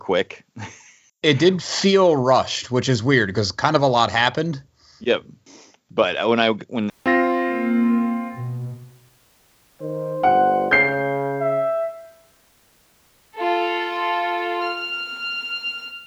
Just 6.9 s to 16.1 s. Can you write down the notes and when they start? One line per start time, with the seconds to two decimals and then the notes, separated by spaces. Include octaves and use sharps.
7.06 C4 F4 A#6
7.48 A#3
8.32 B2
9.81 D#3 C5
10.23 G1 F#5
10.71 C#3 G6 C7
11.40 E5
13.38 F4 A4
14.62 F6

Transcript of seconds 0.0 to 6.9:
quick. It did feel rushed, which is weird because kind of a lot happened. Yep. But when I when